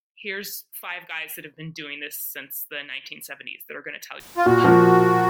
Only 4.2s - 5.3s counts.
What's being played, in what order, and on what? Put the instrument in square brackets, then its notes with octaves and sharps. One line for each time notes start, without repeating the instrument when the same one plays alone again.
[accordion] F4
[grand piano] A#2 [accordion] F#4
[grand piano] F3 A#3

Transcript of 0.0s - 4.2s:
here's five guys that have been doing this since the 1970s that are to tell